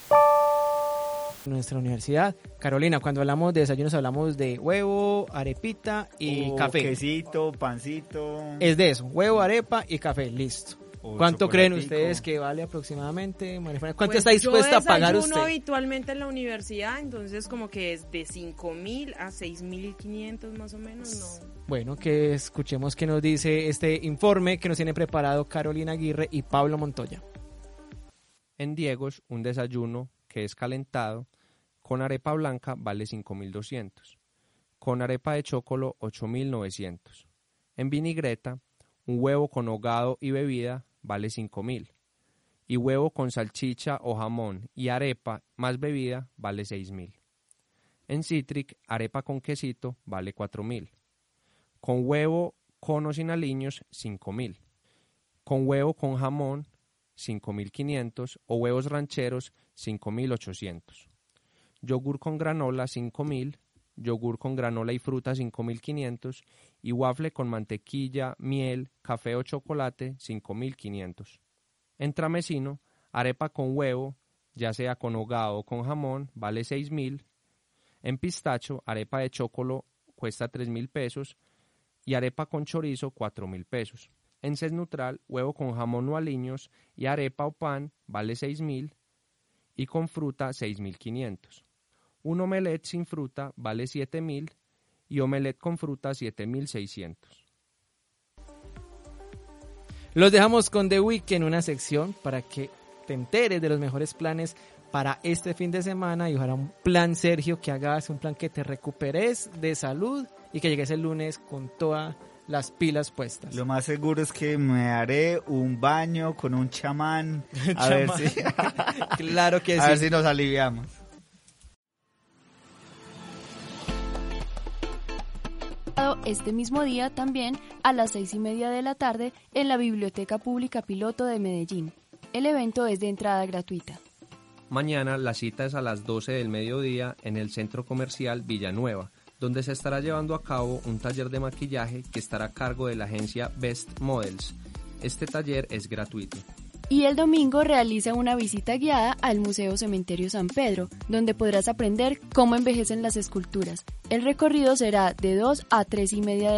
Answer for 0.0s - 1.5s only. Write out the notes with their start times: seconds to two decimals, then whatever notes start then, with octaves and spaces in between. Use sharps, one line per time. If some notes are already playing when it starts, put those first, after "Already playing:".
0.11 D5 A5 D6